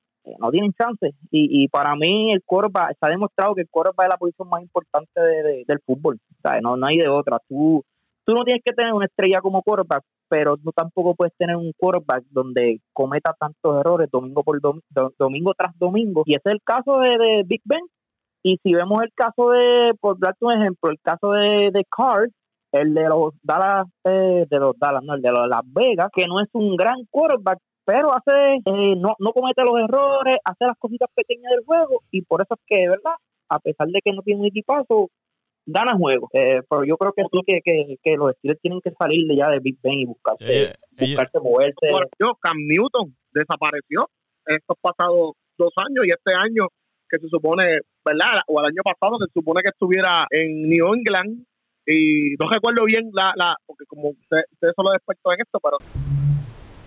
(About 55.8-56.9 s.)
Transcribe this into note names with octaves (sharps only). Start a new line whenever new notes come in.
C3
C#3
D3
A#2